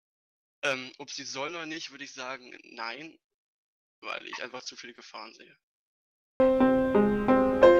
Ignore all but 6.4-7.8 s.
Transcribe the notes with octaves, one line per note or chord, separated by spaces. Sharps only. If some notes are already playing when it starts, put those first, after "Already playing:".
Already playing: C4 C5
C4
G#3
C4
F4 C5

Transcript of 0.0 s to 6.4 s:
Ähm, ob sie sollen oder nicht, würde ich sagen, nein, weil ich einfach zu viele Gefahren sehe.